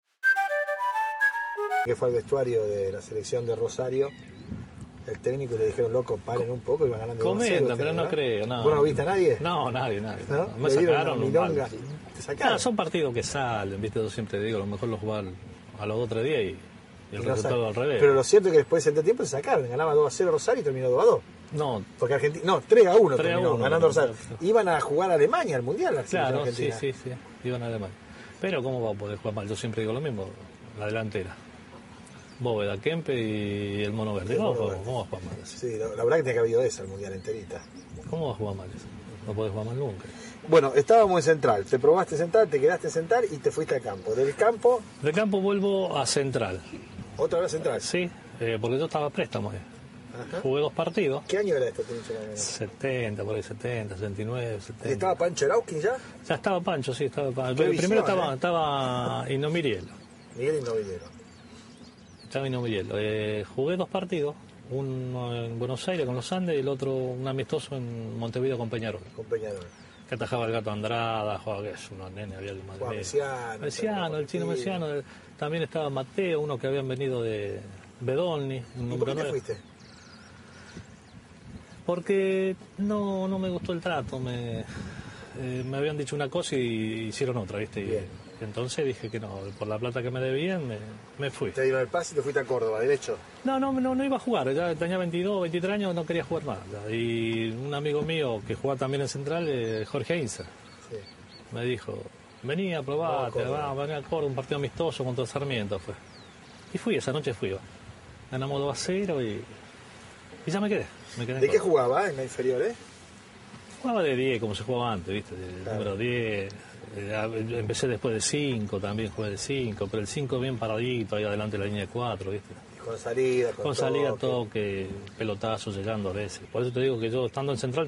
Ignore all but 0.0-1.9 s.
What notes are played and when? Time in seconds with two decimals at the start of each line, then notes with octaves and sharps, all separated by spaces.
0.24 G6
0.36 G5
0.49 D5
0.67 D5
0.78 B5
0.94 A5
1.20 G#6
1.33 A#5
1.57 G#4
1.70 F#5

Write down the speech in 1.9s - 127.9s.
que fue al vestuario de la selección de Rosario, el técnico y le dijeron, loco, paren un poco y van ganando 2 a 0 Comenta, pero no creo, no. ¿Vos no viste a nadie? No, nadie, nadie. ¿No? Me sacaron milonga. mal. Te sacaron. Ah, son partidos que salen, viste, yo siempre digo, a lo mejor los jugar a los dos o tres días y el resultado al revés. Pero lo cierto es que después de ese tiempo se sacaron, ganaba 2 a 0 Rosario y terminó 2 a 2. No, Porque Argentina, no, 3 a 1 3 a terminó, 1, ganando Rosario. Iban a jugar a Alemania al Mundial selección claro, sí, argentina. sí, sí, iban a Alemania. Pero ¿cómo va a poder jugar mal? Yo siempre digo lo mismo, la delantera. Bóveda, Kempe y el Mono Verde. El ¿Cómo, Mono va- Verde. cómo va a jugar mal así? Sí, la, la verdad que tiene que haber habido esa el Mundial enterita. ¿Cómo va a jugar mal eso? No puede jugar mal nunca. Bueno, estábamos en Central, te probaste Central, te quedaste en Central y te fuiste al campo. Del campo, De campo vuelvo a Central. Otra vez Central. Sí, eh, porque yo estaba a préstamo. eh. Ajá. Jugué dos partidos. ¿Qué año era esto, Tincho, más o menos? 70, por ahí 70, 69, 70. ¿Estaba Pancho Erauquín ya? Ya estaba Pancho, sí, estaba Pancho. Primero estaba, ¿eh? estaba Inomiriel. Miguel Innovillero. Estaba Inomiriel. Eh, jugué dos partidos. Uno en Buenos Aires con los Andes y el otro un amistoso en Montevideo con Peñarol. con Peñarol. Que atajaba el gato Andrada, que es unos nenes, había el Juan Madrid. Mesiano, Mesiano, el chino. Mesiano. También estaba Mateo, uno que habían venido de Bedolni, un ¿Y por qué te fuiste? Porque no, no me gustó el trato, me, eh, me habían dicho una cosa y hicieron otra, ¿viste? Y. entonces dije que no, por la plata que me debían me, me fui. Te dieron el pase y te fuiste a Córdoba, derecho. No, no, no, no iba a jugar, ya tenía 22, 23 años, no quería jugar más. Y un amigo mío que juega también en Central, eh, Jorge Ainza, Sí. me dijo, vení a a probarte, Córdoba. va, vení a Córdoba, un partido amistoso contra Sarmiento fue. Y fui, esa noche fui. Ganamos 2 a 0 y, y ya me quedé. Me quedé en ¿De qué jugaba en la inferior, eh? Jugaba de 10, como se jugaba antes, ¿viste? De Claro. número 10. Eh, Empecé después de 5, también jugué de 5, pero el 5 bien paradito, ahí adelante de la línea de 4, ¿viste? Con salida, con, Con salida, toque. toque, pelotazo, llegando a veces. Por eso te digo que yo, estando en Central,